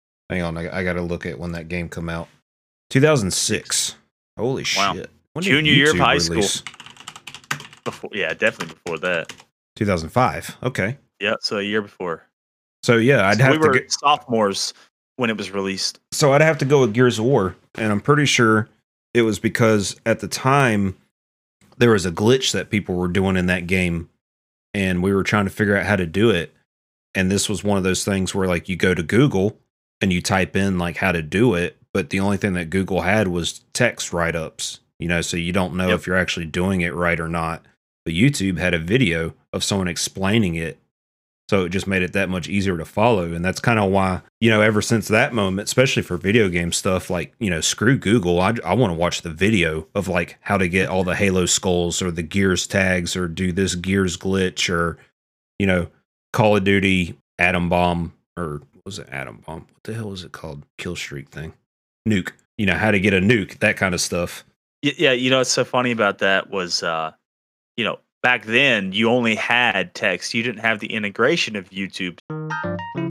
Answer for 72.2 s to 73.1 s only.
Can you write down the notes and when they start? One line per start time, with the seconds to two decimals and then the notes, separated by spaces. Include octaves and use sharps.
72.30 D#3
72.50 A5 A#5 D#6 F6 G6
72.64 G2 F3 D5
72.79 A#5
72.95 C#3 F3 E4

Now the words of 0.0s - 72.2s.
hang on, I, I got to look at when that game come out. 2006. Holy Wow. shit! When Junior year of high school. Before yeah, definitely before that. 2005. Okay. Yeah, so a year before. So yeah, I'd So have we to were get, sophomores when it was released. so I'd have to go with Gears of War, and I'm pretty sure it was because at the time there was a glitch that people were doing in that game, and we were trying to figure out how to do it. And this was one of those things where like you go to Google and you type in like how to do it, but the only thing that Google had was text write ups. You know, so you don't know Yep. if you're actually doing it right or not. But YouTube had a video of someone explaining it so it just made it that much easier to follow. And that's kind of why, you know, ever since that moment, especially for video game stuff, like, you know, screw Google. I, I want to watch the video of like how to get all the Halo skulls or the Gears tags or do this Gears glitch or, you know, Call of Duty Atom Bomb or what was it Atom Bomb? What the hell was it called? Kill Streak thing. Nuke. You know, how to get a nuke, that kind of stuff. Yeah, you know what's so funny about that was, uh, you know, back then you only had text. You didn't have the integration of YouTube.